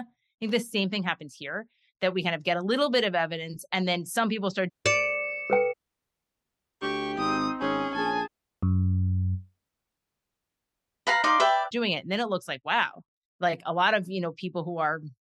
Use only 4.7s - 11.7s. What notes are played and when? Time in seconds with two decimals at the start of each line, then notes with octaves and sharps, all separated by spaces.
4.86 D5 C#7 E7
5.50 A4 B4 G5
6.82 D2 G4 C#6
7.18 G#1 C4 D#4 D#6
7.61 G#1 C#4 G#4
7.94 A#1 G#4 G#5 A5
8.63 F#2
11.07 B4 F5 A#5 B5
11.24 D#4 D5 F5 C6
11.40 B4 D5 E5 G5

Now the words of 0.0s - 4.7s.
I think the same thing happens here that we kind of get a little bit of evidence and then some people start